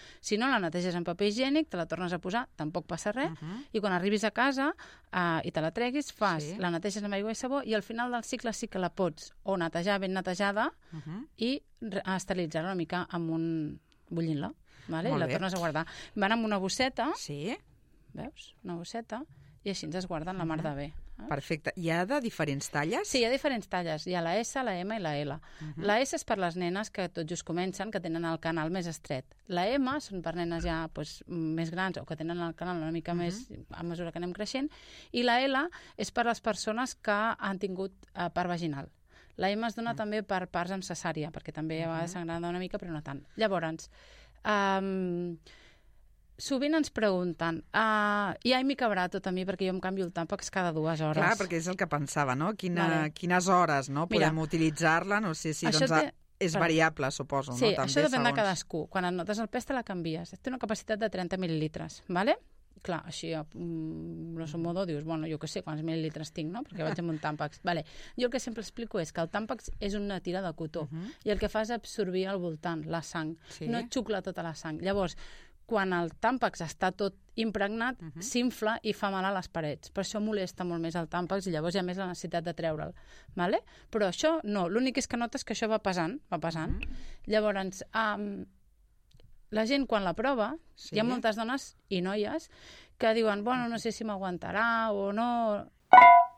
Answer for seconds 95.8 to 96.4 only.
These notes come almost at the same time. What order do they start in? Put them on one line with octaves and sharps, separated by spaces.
F#5 B5 F5